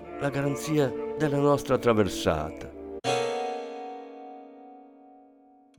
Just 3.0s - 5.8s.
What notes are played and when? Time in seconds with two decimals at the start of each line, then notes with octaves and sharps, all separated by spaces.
3.04 A#3 B3 C#4 D#4 G#4 A4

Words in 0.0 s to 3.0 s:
la garanzia della nostra traversata,